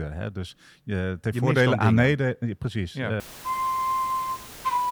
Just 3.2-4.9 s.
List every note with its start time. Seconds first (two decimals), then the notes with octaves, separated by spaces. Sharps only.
3.45 C6
4.65 C6
4.71 B5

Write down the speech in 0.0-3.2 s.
Hè? Dus je, het heeft Je mist voordelen aan. Ja, precies. Ja.